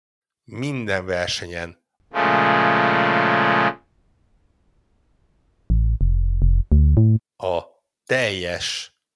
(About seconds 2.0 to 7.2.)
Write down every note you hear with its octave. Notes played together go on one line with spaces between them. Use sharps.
A#2 C#3 F3 G#3 A3
A1
F1
F1
D2
A2